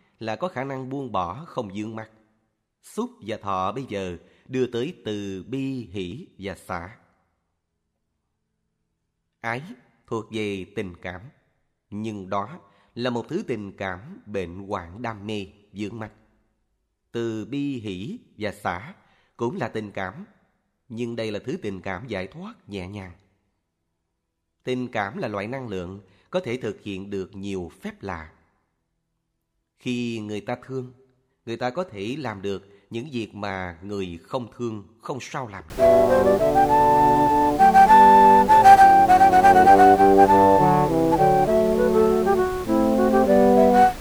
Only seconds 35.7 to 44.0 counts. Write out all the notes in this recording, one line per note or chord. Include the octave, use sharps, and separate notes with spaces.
G2 B2 E5
C5
D5
B2 D3 E5
G5
A5
B2 D3
F#3 A3 G5
G5
G3 B3 A5
A2 C3 A5
G5
F#2 A2 G5
F#5
G5
F#5
G5
F#5
G2 G5
F#5
G2 G5
G5
G2 A5
D3 F#3
C3 E3
A5
D3 F#3 G5
F#3 A3 E5
B4
A4
G4
F#4
A3 C4 E4
F#4
G4
G3 B3 D5
E5
F#5